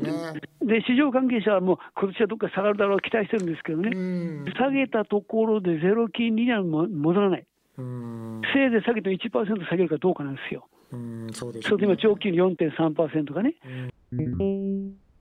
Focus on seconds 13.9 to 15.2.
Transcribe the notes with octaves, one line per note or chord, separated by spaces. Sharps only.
B2
D#3
B2
F2
G3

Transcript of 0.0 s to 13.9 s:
もんね。で、市場関係者はもう、今年はどっか下がるだろう、期待してるんですけどね、うん下げたところでゼロ金利にはも戻らない、うん。せいぜい下げても1%下げるかどうかなんですよ、うん、そうですそれで今、長期金利4.3%がね、うん。